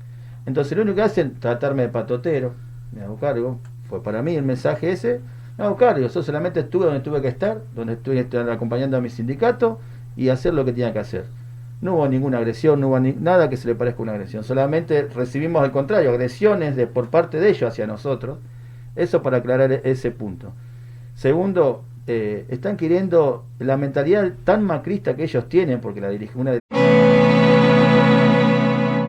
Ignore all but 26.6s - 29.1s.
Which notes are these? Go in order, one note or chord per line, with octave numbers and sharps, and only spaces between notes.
C3 E3 A3 B3 C#4 B4